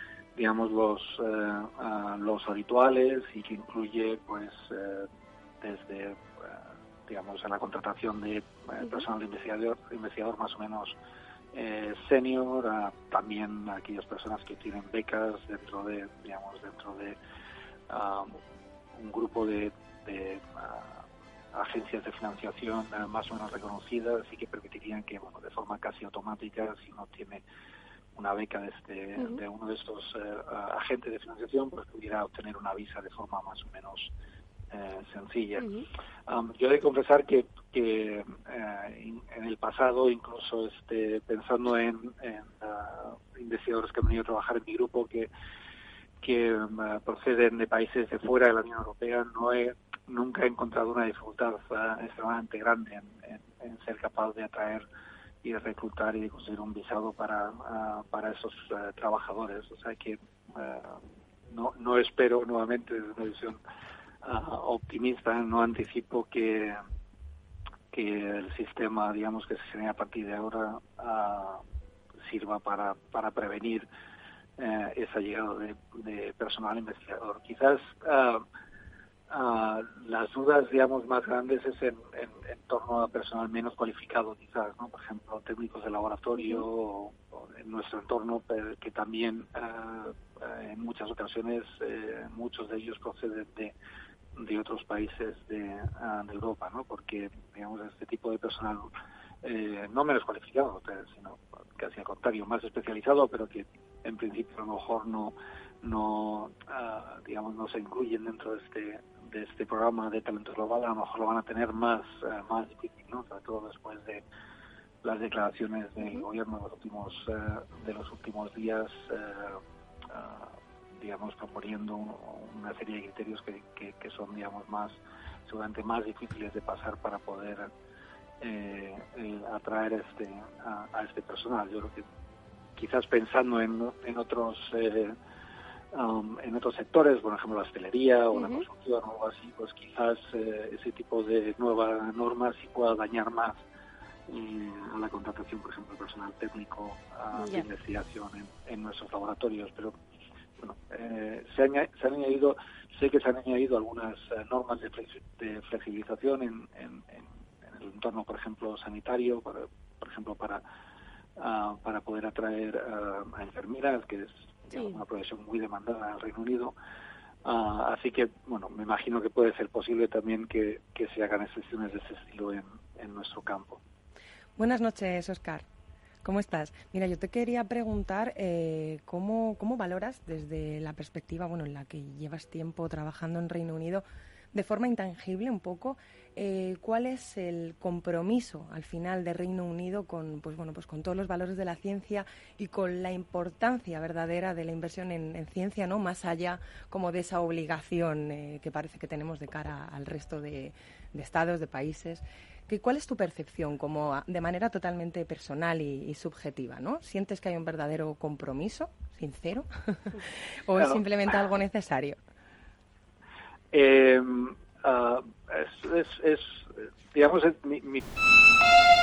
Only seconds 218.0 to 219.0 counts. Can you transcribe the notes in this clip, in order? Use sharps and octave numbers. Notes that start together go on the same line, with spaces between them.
E6
F5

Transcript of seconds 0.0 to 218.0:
digamos, los eh, ah, los habituales y que incluye, pues, eh, desde, digamos, a la contratación de personal de investigador, investigador más o menos eh, senior, a también a aquellas personas que tienen becas dentro de, digamos, dentro de ah, un grupo de, de ah, agencias de financiación eh, más o menos reconocidas y que permitirían que, bueno, de forma casi automática, si uno tiene una beca de, este, de uno de estos eh, agentes de financiación, pues pudiera obtener una visa de forma más o menos eh, sencilla. Ujú. Um, yo he de confesar que, que eh, in- en el pasado, incluso este, pensando en, en ah, investigadores que han venido a trabajar en mi grupo que, que um, proceden de países de fuera de la Unión Europea, no he, nunca he encontrado una dificultad extremadamente grande en, ser capaz de atraer y de reclutar y de conseguir un visado para, ah, para esos ah, trabajadores. O sea que ah, no, no espero nuevamente desde una visión optimista, no anticipo que, que el sistema, digamos, que se genere a partir de ahora ah, sirva para, para prevenir eh, esa llegada de, de personal investigador. Quizás ah, las dudas, digamos, más grandes es en, en- en torno a personal menos cualificado, quizás, ¿no? Por ejemplo, técnicos de laboratorio o, o en nuestro entorno, pero que también ah, en muchas ocasiones eh, muchos de ellos proceden de, de otros países de, ah, de Europa, ¿no? Porque, digamos, este tipo de personal eh, no menos cualificado, sino casi al contrario, más especializado, pero que en principio a lo mejor no, no digamos, no se incluyen dentro de este de este programa de talento global, a lo mejor lo van a tener más, eh, más difícil, ¿no? Sobre todo después de las declaraciones del gobierno de los últimos eh, de los últimos días ah, digamos proponiendo un- una serie de criterios que, que, que son digamos más seguramente más difíciles de pasar para poder eh, eh, atraer este a, a este personal yo creo que quizás pensando en, en otros eh, um, en otros sectores, por ejemplo la hostelería o la construcción o algo así, pues quizás eh, ese tipo de nueva norma sí pueda dañar más eh, a la contratación, por ejemplo, de personal técnico ah, Ya. de investigación en, en nuestros laboratorios, pero bueno, eh, se, han, se han añadido, sé que se han añadido algunas eh, normas de, flexi- de flexibilización en, en, en- el entorno, por ejemplo, sanitario, por, por ejemplo, para para poder atraer a enfermeras, que es una profesión muy demandada en el Reino Unido. así que, bueno, me imagino que puede ser posible también que, se hagan excepciones de ese estilo en, en nuestro campo. Buenas noches, Oscar. ¿Cómo estás? Mira, yo te quería preguntar eh, ¿cómo, cómo valoras desde la perspectiva bueno, en la que llevas tiempo trabajando en Reino Unido de forma intangible un poco eh, cuál es el compromiso al final de Reino Unido con pues bueno pues con todos los valores de la ciencia y con la importancia verdadera de la inversión en, ciencia no más allá como de esa obligación eh, que parece que tenemos de cara al resto de, de estados de países ¿Cuál es tu percepción como de manera totalmente personal y, subjetiva? ¿no? ¿Sientes que hay un verdadero compromiso, sincero, o es simplemente algo necesario? Eh, ah, es, digamos, mi,